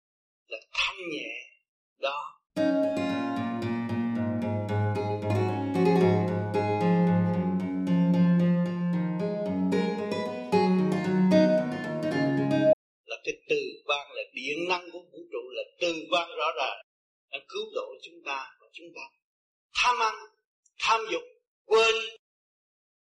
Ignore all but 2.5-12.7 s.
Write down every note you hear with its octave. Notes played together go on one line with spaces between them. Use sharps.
C#4 D#4
C#4
F4
A#2
A#2
A#2
A#2
G#2
G#2
G#2
G#2 G#4
G#2
F4
F#4
C#4
F3 F#4
G#4
F#4
G#2
G#2
G#2 G#4
F3
G#2
F#2
F#2
F3
F3
F3
F3
D#3
G#3
F#2
G#3 A#4
G#3
B4
B3
F#3 G#4
D#3
F4
F#3
B3 D#4
D#2
F4
D#2
D#4
C#3 F4
G#3
D#4